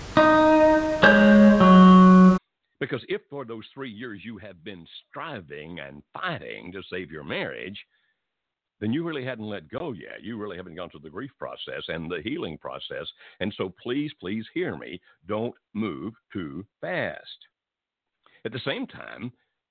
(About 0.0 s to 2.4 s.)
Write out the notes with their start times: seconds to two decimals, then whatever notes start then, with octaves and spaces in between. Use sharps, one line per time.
0.17 D#4
1.03 G#3 C#5 G6
1.60 F#3